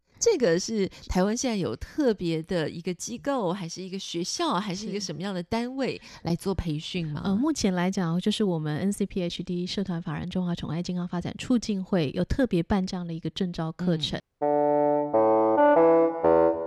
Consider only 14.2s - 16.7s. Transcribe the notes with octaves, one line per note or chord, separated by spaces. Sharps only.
D3
A2
D4
E3
E2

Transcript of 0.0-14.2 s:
这个是台湾现在有特别的一个机构，还是一个学校，还是一个什么样的单位来做培训吗？呃，目前来讲，就是我们 NCPHD 社团法人中华宠爱健康发展促进会有特别办这样的一个证照课程。